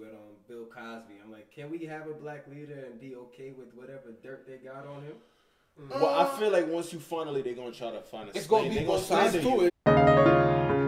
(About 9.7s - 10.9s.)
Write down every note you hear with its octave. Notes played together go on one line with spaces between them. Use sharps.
D#2 C#3 D#5
F5
D#5
C#5
F4
C#3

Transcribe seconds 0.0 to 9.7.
with um Bill Cosby. I'm like, can we have a black leader and be okay with whatever dirt they got on him? Well, I feel like once you finally, they're gonna try to find a. It's gonna be they gonna both sides slander to you.